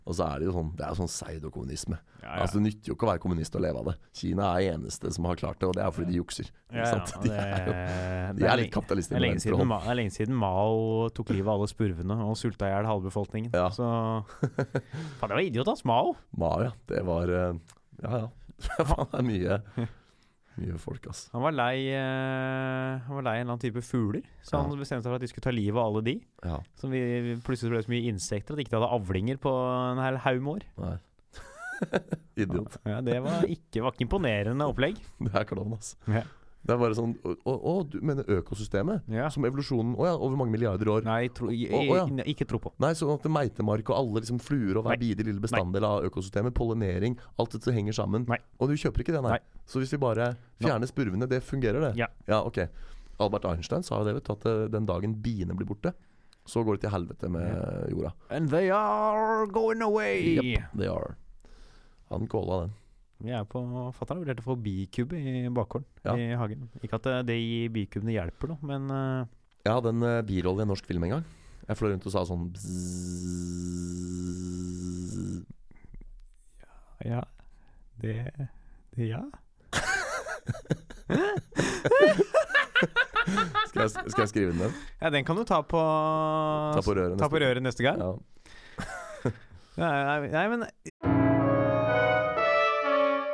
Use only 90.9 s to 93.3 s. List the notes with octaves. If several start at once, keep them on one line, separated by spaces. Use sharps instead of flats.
A#1 D#2 C#3 E4
G#2 C#5 D#5
B4 C5 F#5
A4 D5 E5
C#4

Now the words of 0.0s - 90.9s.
Og så er det jo sånn Det er sånn pseudokommunisme. Ja, Altså Det nytter jo ikke å være kommunist og leve av det. Kina er eneste som har klart det, og det er fordi de jukser. Ja, ja, De det- er jo de er litt kapitalister Det er med venstre siden, hånd. Det er lenge siden Mao tok livet av alle spurvene og sulta i hjel halvbefolkningen. Ja. Så Faen, det var idiot, ass. Mao. Mao, ja. Det var eh, Ja ja. Faen, det er mye Mye folk, ass. Han var lei uh, Han var lei en eller annen type fugler, så Ja. han bestemte seg for at de skulle ta livet av alle de. Ja. Som vi plutselig ble så mye insekter at de ikke hadde avlinger på en hel haug med år. Nei. Idiot. Ja, det var ikke, var ikke imponerende opplegg. Det er klovn, ass. Ja. Det er bare sånn Å, å, å, du mener økosystemet? Ja. Som evolusjonen Å ja, over mange milliarder år. Nei, tro, i, Å, å, ja. ikke tro på. Nei, sånn at meitemark og alle liksom fluer og hver bidige lille bestanddel av økosystemet, pollinering, alt dette henger sammen. Nei. Og du kjøper ikke det, nei. Nei. Så hvis vi bare fjerner spurvene, det fungerer det? Ja. ja ok. Albert Einstein sa jo det, vet du, at eh, den dagen biene blir borte, så går det til helvete med jorda. And they are going away. Yep, they are. Han calla den. Vi er på Fatter'n har vurdert å få bikube i bakgården Ja. i hagen. Ikke at det, det i bikubene hjelper noe, men uh... Jeg hadde en uh, birolle i en norsk film en gang. Jeg fløy rundt og sa sånn bzzz. ja. Det, det Ja. Skal jeg, skal jeg skrive den ja. Den kan du ta på Ta på røret Ta på neste- røret neste gang. Ja. Nei, nei, nei, men